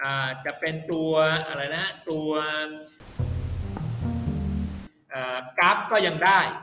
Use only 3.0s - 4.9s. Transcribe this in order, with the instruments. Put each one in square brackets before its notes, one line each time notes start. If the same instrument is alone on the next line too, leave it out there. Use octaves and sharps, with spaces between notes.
[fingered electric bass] D1 F2 B2
G2
A#2 D#3
F2 B2 F#3 A#3
D#2 D3 G3 A#3